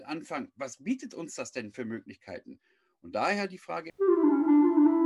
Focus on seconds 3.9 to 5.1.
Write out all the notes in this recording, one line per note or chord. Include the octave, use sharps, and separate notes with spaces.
G4
F4
E4
D4
C#4
E4
D4
F4
E4
D4
E4